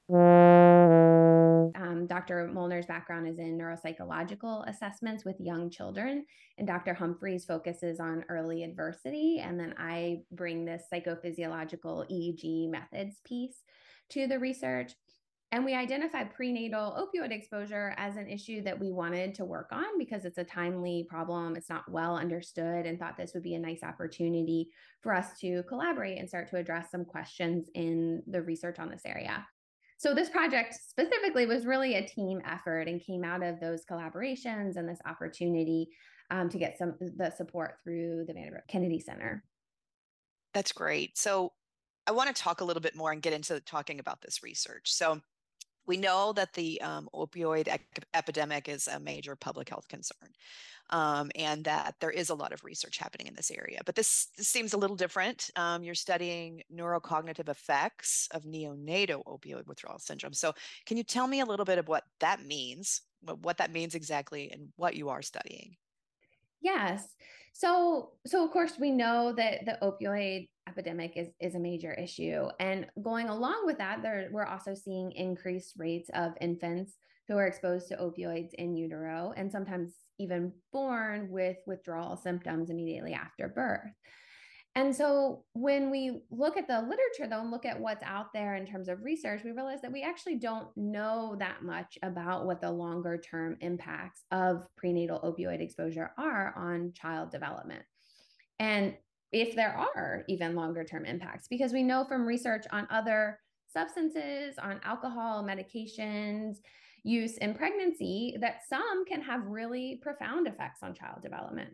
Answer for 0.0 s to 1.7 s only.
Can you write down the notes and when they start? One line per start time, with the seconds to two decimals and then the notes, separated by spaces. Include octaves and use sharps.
0.12 F3
0.87 E3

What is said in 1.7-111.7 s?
Um, Dr. Molnar's background is in neuropsychological assessments with young children, and Dr. Humphreys focuses on early adversity. And then I bring this psychophysiological EEG methods piece to the research. And we identified prenatal opioid exposure as an issue that we wanted to work on because it's a timely problem. It's not well understood, and thought this would be a nice opportunity for us to collaborate and start to address some questions in the research on this area. So, this project specifically was really a team effort and came out of those collaborations and this opportunity um, to get some the support through the Vanderbilt Kennedy Center. That's great. So, I want to talk a little bit more and get into talking about this research. So, we know that the um, opioid epidemic is a major public health concern um, and that there is a lot of research happening in this area. But this, this seems a little different. Um, you're studying neurocognitive effects of neonatal opioid withdrawal syndrome. So, can you tell me a little bit of what that means, what that means exactly, and what you are studying? Yes. So so of course we know that the opioid epidemic is is a major issue and going along with that there we're also seeing increased rates of infants who are exposed to opioids in utero and sometimes even born with withdrawal symptoms immediately after birth. And so when we look at the literature, though, and look at what's out there in terms of research, we realize that we actually don't know that much about what the longer term impacts of prenatal opioid exposure are on child development. And if there are even longer term impacts, because we know from research on other substances, on alcohol, medications, use in pregnancy that some can have really profound effects on child development.